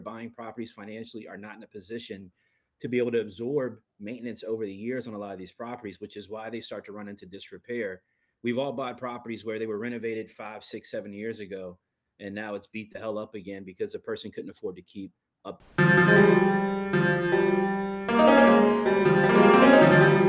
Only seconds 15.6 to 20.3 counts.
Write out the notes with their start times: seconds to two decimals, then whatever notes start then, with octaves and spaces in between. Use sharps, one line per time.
15.78 F3
15.97 F3
16.08 G#3
16.16 G3
16.93 F3
17.32 G3
18.08 A#3
18.19 D#4
18.28 C#4
18.37 A#3
18.47 G#3
18.86 G3
19.05 F3
19.24 G3
19.29 A#3
19.34 G#3
19.43 A#3
19.54 C4
19.62 C#4
19.73 D#4
19.81 F3
19.92 F3
20.00 G3